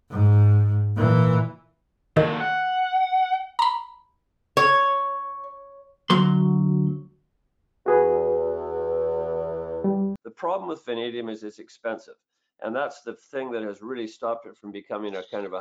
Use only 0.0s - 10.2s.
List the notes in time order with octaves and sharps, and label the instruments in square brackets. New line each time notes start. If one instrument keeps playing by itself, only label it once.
[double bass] G#2
A#2 E3
[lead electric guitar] A#2 A3 [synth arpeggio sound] D#3
[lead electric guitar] F#5
[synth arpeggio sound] A#5 B5
[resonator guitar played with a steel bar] C#5
[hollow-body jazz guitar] D2 F#3 C6
[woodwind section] E2 [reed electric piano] F#4 G#4 B4
[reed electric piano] G3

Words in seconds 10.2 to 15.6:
The problem with vanadium is it's expensive, and that's the thing that has really stopped it from becoming a kind of a